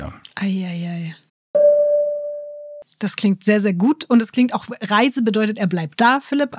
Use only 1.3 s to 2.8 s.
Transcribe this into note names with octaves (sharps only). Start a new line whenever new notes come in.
D5